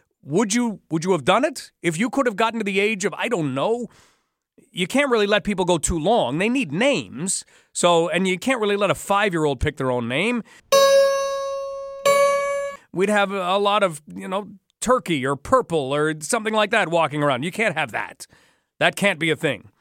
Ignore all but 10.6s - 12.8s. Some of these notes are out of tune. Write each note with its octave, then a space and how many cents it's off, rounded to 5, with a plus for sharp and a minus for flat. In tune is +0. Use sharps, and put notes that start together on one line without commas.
C#5 -15
C#5 +25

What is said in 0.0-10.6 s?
would you would you have done it? If you could have gotten to the age of I don't know, you can't really let people go too long. They need names. So, and you can't really let a 5-year-old pick their own name.